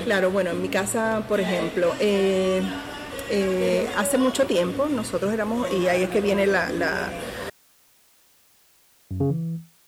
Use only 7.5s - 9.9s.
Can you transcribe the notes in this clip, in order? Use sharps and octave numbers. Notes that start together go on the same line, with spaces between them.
F#2
C#3
E3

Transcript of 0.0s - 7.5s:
Claro, bueno, en mi casa, por ejemplo, eh, eh, hace mucho tiempo nosotros éramos, y ahí es que viene la